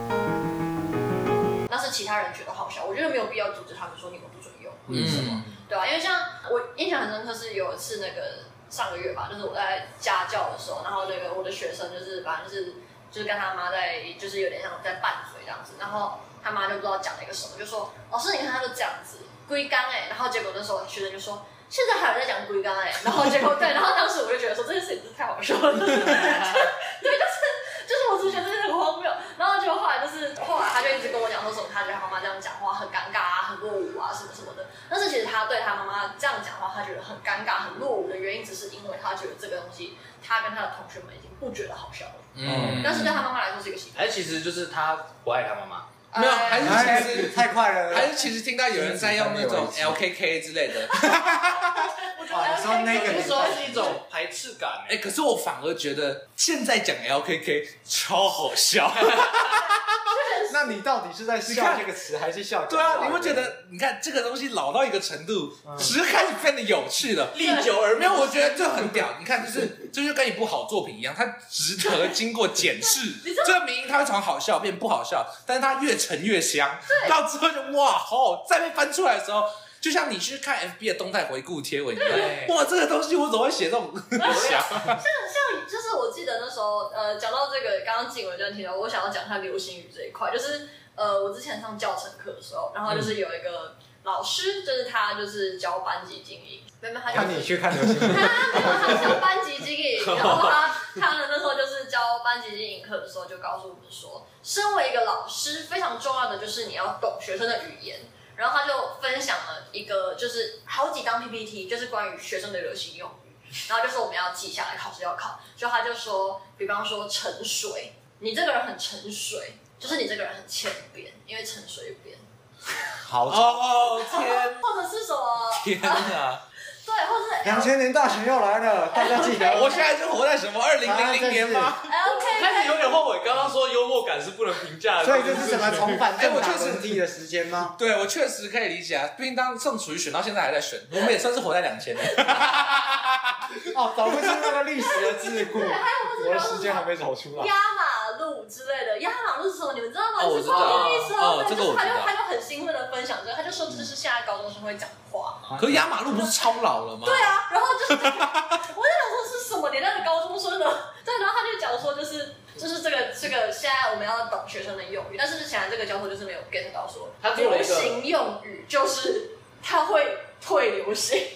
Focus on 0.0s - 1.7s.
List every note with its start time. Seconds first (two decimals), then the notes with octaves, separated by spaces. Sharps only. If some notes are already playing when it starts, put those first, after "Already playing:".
Already playing: A#2
0.10 G#3 A#4
0.27 E3
0.43 E3
0.60 E3
0.76 G#2
0.93 B2 G#4
1.10 F#3
1.25 A#2 G#4
1.43 F#3